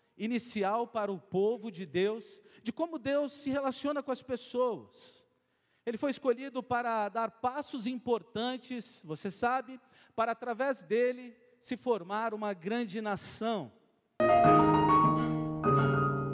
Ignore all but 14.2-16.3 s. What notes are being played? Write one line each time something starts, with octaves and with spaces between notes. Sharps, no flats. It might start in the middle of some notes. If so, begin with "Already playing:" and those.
Already playing: A#2 A#3 D#5
F5
D#3 G#3 D#6
A#5
A#5
C#6
D#3 A#3
C#3 G3 A#3 D#6
F6
D#6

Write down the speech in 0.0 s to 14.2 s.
inicial para o povo de Deus, de como Deus se relaciona com as pessoas. Ele foi escolhido para dar passos importantes, você sabe, para através dele se formar uma grande nação.